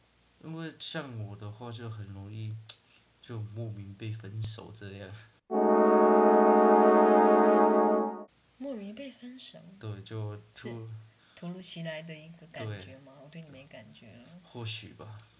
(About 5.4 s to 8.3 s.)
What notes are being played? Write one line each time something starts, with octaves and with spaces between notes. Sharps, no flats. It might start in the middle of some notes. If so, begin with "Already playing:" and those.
G#3 A3 C#4 D#4 F#4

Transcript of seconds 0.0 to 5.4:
因为像我的话就很容易就莫名被分手这样，